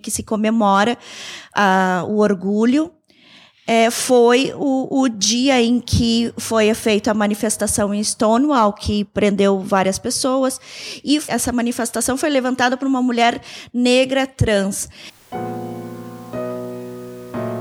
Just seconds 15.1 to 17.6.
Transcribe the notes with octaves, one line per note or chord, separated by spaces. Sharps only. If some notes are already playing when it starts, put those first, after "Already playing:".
A#2 F3 G#3 B3 F#5
B2 F#3 B3 D#5
A#2 F#3 A3 D#5